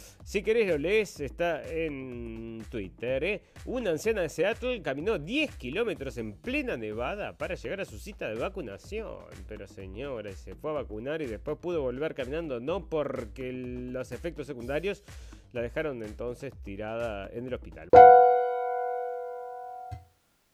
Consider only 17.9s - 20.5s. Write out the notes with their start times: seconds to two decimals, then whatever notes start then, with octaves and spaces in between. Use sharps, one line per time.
17.93 B4 F5 F#5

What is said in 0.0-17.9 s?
Si querés lo lees, está en Twitter, ¿eh? Una anciana de Seattle caminó 10 kilómetros en plena nevada para llegar a su cita de vacunación. Pero señora, se fue a vacunar y después pudo volver caminando, no porque los efectos secundarios la dejaron entonces tirada en el hospital.